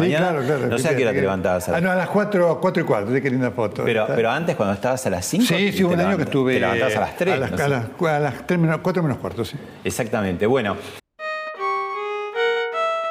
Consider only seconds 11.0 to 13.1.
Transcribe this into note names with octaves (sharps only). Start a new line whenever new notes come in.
D#5
G4 C#6
G#4
A#4 F#5
E5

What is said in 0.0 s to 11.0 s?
mañana. Claro, claro, no sé a qué hora te levantabas. A, ah, no, a las 4, 4 y cuarto, qué linda foto. Pero, pero antes, cuando estabas a las 5, sí, sí, un año que estuve. Te levantabas a las 3. A las, a las, 3 menos, 4 menos cuarto, sí. Exactamente. Bueno,